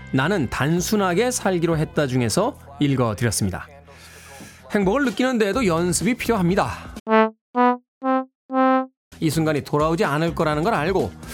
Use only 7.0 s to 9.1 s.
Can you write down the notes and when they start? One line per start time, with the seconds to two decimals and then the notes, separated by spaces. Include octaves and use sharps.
7.09 A3
7.56 B3
8.04 C4
8.52 C4